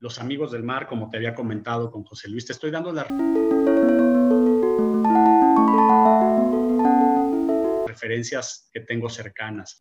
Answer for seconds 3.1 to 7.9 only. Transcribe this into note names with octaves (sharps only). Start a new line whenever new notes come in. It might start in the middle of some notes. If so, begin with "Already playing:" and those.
Already playing: C#4
E4
A4
C#4
E4 C#5
C#5
B3
C#5
B3 C#5
B3
A4
A4
F#4
A3
A3
A5
E4
F#5
E4 A5
C#4
A3 C#6
B5
A4 A5
A3 F#5
A3 E5
F#4
B3
A4
B3
A5
C#4 F#5
A4
C#4
E4
A4 E5
F#4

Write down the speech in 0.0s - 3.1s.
Los amigos del mar, como te había comentado con José Luis, te estoy dando las